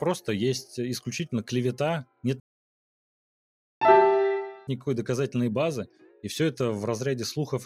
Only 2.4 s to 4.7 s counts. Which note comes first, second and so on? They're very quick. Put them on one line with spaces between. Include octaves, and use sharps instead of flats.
A5 E5 G4